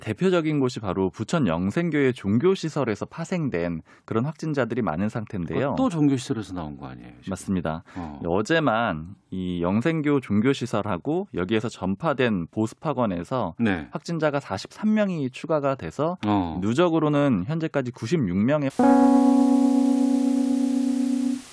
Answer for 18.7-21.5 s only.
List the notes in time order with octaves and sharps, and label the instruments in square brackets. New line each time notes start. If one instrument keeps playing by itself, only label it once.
[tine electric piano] B3 C#4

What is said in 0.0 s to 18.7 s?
대표적인 곳이 바로 부천 영생교회 종교시설에서 파생된 그런 확진자들이 많은 상태인데요. 또 종교시설에서 나온 거 아니에요? 지금? 맞습니다. 어. 어제만 이 영생교 종교시설하고 여기에서 전파된 보습학원에서 네. 확진자가 43명이 추가가 돼서 어. 누적으로는 현재까지 96명의